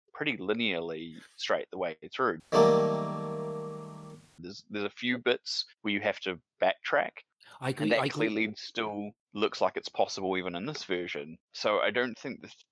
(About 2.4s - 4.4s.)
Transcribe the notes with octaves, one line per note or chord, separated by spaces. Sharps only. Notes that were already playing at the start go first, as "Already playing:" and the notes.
D#3 F#3 G3 A3 A#3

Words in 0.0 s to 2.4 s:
pretty linearly straight the way through.